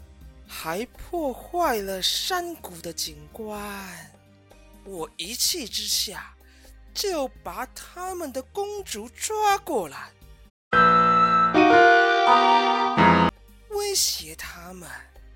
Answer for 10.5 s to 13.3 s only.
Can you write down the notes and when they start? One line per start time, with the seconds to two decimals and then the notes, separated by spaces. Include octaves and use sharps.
10.73 A#1 B4 E6 G6
11.54 D#4 F#4 G4 F5 D#7
11.70 F4 A#4 F#6
12.27 B3 A#5
12.97 F2 E3 G#3 A#5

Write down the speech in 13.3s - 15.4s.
威胁他们，